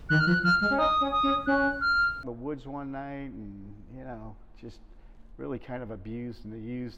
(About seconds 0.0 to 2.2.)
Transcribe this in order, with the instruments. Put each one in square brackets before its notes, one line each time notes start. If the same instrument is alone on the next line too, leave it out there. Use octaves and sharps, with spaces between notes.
[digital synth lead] D#3 [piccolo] F#6
[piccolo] F6
[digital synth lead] F3 [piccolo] F#6
[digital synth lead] F3 [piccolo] F6
[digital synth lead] G#3 [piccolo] F6
[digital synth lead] C#4
[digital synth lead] D#4 [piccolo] D#6
[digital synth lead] C#4
[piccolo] D#6
[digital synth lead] C#4
[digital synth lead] C#4 [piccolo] F#6
[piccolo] F6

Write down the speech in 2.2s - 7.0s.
the woods one night and you know just really kind of abused and used